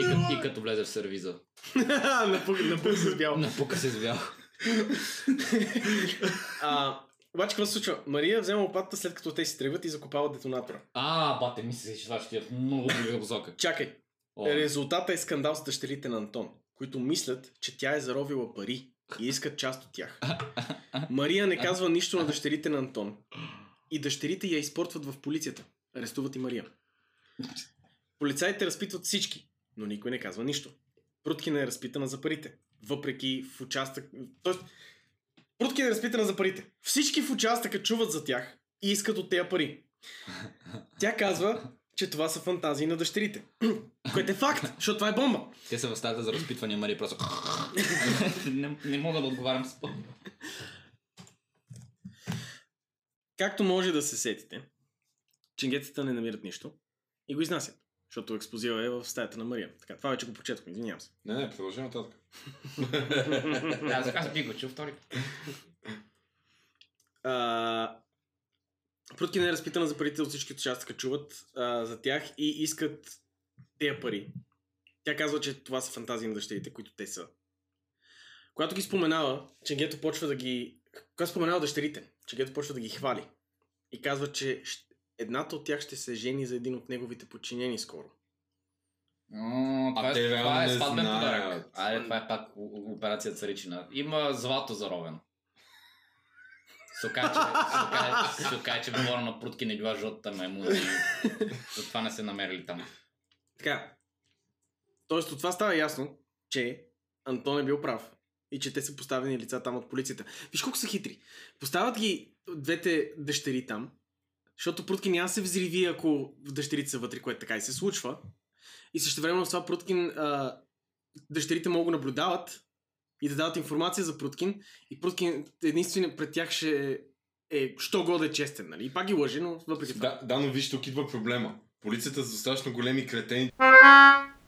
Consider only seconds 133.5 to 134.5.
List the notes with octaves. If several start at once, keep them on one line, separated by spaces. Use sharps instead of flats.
C4
C5
C#4